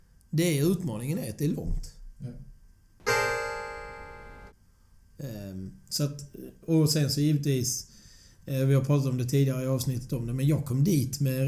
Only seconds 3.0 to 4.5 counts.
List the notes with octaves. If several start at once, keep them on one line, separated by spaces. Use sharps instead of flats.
G#4 A#4 C5 D5 A5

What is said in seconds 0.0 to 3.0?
Det är utmaningen är att det är långt. Ja.